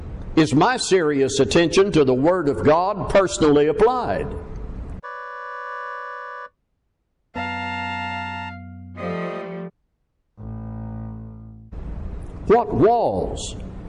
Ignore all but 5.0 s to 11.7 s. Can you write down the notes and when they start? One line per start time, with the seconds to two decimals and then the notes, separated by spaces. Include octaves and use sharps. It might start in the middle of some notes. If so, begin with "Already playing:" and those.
5.03 B4 C#5 D5
7.36 F#2 B3 F5 A5 A#5
8.97 F3 G3 A3 D#5
10.39 A1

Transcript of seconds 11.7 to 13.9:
What walls